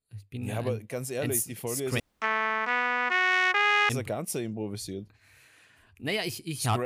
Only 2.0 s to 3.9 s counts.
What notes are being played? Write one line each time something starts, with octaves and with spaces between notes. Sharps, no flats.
A3
B3
F#4
G#4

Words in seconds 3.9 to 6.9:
ist ja ganz improvisiert. Naja, ich, ich hatte.